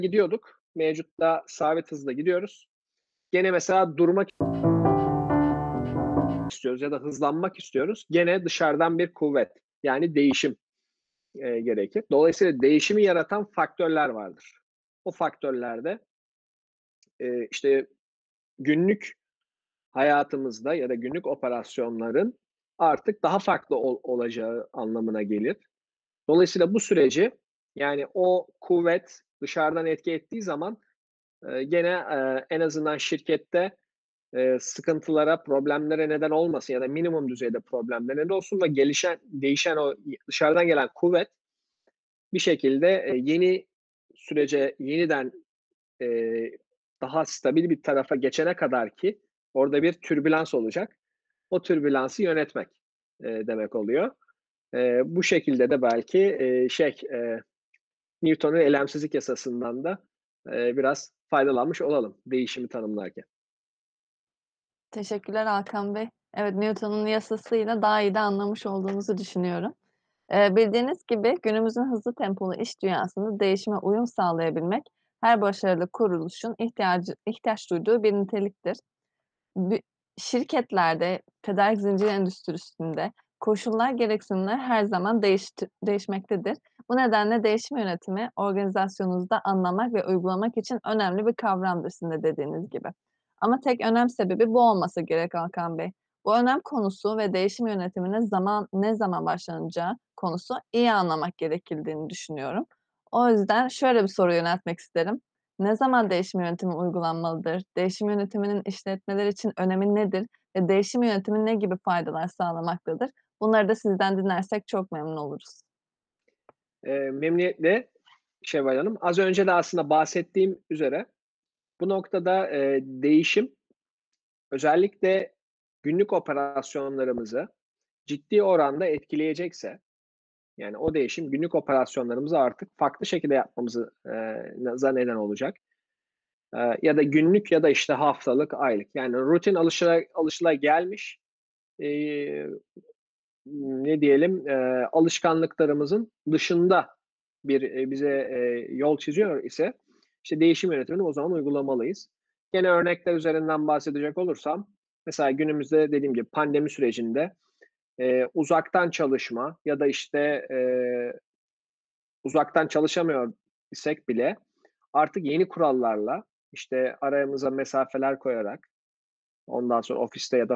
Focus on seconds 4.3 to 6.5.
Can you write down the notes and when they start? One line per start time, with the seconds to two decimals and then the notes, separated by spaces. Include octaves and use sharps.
4.41 A1
4.63 A2 E3
4.85 D2 G4
5.07 D3
5.30 D2 D4
5.51 D3
5.74 E1
5.96 D2 D3
6.17 A1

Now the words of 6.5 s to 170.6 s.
istiyoruz ya da hızlanmak istiyoruz. Gene dışarıdan bir kuvvet yani değişim e, gerekir. Dolayısıyla değişimi yaratan faktörler vardır. O faktörlerde e, işte günlük hayatımızda ya da günlük operasyonların artık daha farklı ol, olacağı anlamına gelir. Dolayısıyla bu süreci yani o kuvvet dışarıdan etki ettiği zaman e, gene e, en azından şirkette e, sıkıntılara, problemlere neden olmasın ya da minimum düzeyde problemlere neden olsun ve gelişen, değişen o dışarıdan gelen kuvvet bir şekilde e, yeni sürece yeniden e, daha stabil bir tarafa geçene kadar ki orada bir türbülans olacak. O türbülansı yönetmek e, demek oluyor. E, bu şekilde de belki e, şey e, Newton'un elemsizlik yasasından da e, biraz faydalanmış olalım değişimi tanımlarken. Teşekkürler Hakan Bey. Evet, Newton'un yasasıyla daha iyi de anlamış olduğunuzu düşünüyorum. Ee, bildiğiniz gibi günümüzün hızlı tempolu iş dünyasında değişime uyum sağlayabilmek her başarılı kuruluşun ihtiyacı ihtiyaç duyduğu bir niteliktir. Bir, şirketlerde, tedarik zinciri endüstrisinde koşullar, gereksinimler her zaman değiş, değişmektedir. Bu nedenle değişim yönetimi organizasyonunuzda anlamak ve uygulamak için önemli bir kavramdır sizin de dediğiniz gibi. Ama tek önem sebebi bu olması gerek Hakan Bey. Bu önem konusu ve değişim yönetimine zaman ne zaman başlanacağı konusu iyi anlamak gerekildiğini düşünüyorum. O yüzden şöyle bir soru yöneltmek isterim. Ne zaman değişim yönetimi uygulanmalıdır? Değişim yönetiminin işletmeler için önemi nedir? Ve değişim yönetimi ne gibi faydalar sağlamaktadır? Bunları da sizden dinlersek çok memnun oluruz. E, memnuniyetle Şevval Hanım. Az önce de aslında bahsettiğim üzere bu noktada e, değişim özellikle günlük operasyonlarımızı ciddi oranda etkileyecekse yani o değişim günlük operasyonlarımızı artık farklı şekilde yapmamızı e, neden olacak. E, ya da günlük ya da işte haftalık, aylık. Yani rutin alışıla, alışıla gelmiş e, ne diyelim e, alışkanlıklarımızın dışında bir e, bize e, yol çiziyor ise işte değişim yönetimini o zaman uygulamalıyız. Yine örnekler üzerinden bahsedecek olursam mesela günümüzde dediğim gibi pandemi sürecinde e, uzaktan çalışma ya da işte e, uzaktan çalışamıyor isek bile artık yeni kurallarla işte aramıza mesafeler koyarak ondan sonra ofiste ya da